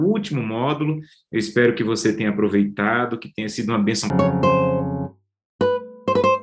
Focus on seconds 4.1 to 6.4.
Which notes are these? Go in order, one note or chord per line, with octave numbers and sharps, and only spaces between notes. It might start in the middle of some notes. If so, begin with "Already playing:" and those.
Already playing: F2 C#3 F#3
C#5
C5
B4
C5
B4
C5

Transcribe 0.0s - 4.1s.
último módulo. Eu espero que você tenha aproveitado, que tenha sido uma bênção